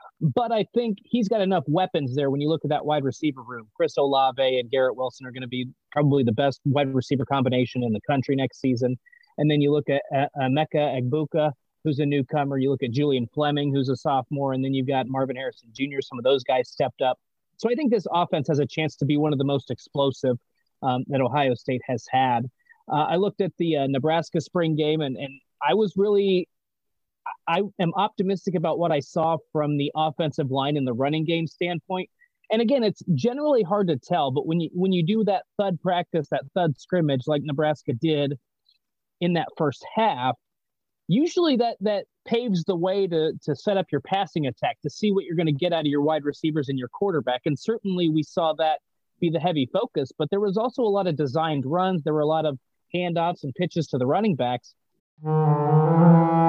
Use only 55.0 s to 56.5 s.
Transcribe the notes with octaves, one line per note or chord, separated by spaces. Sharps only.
D#3
D3
D#3
E3
F3
E3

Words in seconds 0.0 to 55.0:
But I think he's got enough weapons there when you look at that wide receiver room. Chris Olave and Garrett Wilson are going to be probably the best wide receiver combination in the country next season. And then you look at uh, Emeka Egbuka, who's a newcomer. You look at Julian Fleming, who's a sophomore. And then you've got Marvin Harrison Jr. Some of those guys stepped up. So I think this offense has a chance to be one of the most explosive um, that Ohio State has had. Uh, I looked at the uh, Nebraska spring game and, and I was really I am optimistic about what I saw from the offensive line and the running game standpoint. And again, it's generally hard to tell, but when you when you do that thud practice, that thud scrimmage like Nebraska did in that first half, usually that that paves the way to to set up your passing attack to see what you're going to get out of your wide receivers and your quarterback. And certainly we saw that be the heavy focus, but there was also a lot of designed runs. There were a lot of handoffs and pitches to the running backs.